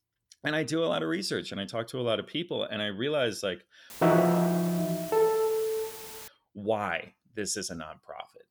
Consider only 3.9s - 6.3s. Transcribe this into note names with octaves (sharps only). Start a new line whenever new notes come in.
E3 F3 D#4 F#4 E5
A4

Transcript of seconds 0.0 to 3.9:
And I do a lot of research and I talk to a lot of people and I realize like